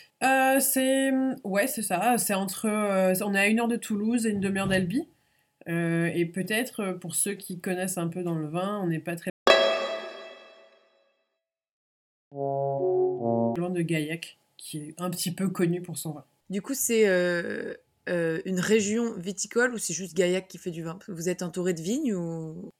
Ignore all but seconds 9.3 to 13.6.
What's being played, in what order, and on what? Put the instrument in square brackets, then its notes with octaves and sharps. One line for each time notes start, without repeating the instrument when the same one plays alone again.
[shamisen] C#5 E5
[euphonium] C#3
F#4
A#2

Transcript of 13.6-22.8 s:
loin de Gaillac, qui est un petit peu connu pour son vin. Du coup, c'est euh, une région viticole ou c'est juste Gaillac qui fait du vin? Vous êtes entouré de vignes ou?